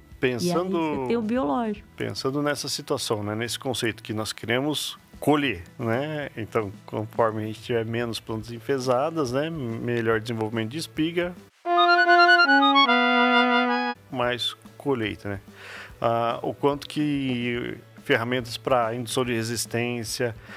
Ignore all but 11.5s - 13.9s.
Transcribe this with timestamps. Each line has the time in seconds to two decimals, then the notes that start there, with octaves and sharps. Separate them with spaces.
11.67 F4
11.77 D#6
11.87 F6
11.97 F#6
12.07 F4 F#6
12.17 F6
12.27 F#6
12.38 F6
12.47 C#4 F#6
12.61 D#6
12.74 C#6
12.87 B3 F5
13.68 G#5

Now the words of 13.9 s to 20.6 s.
mais colheita, né? Ah, o quanto que ferramentas para indução de resistência,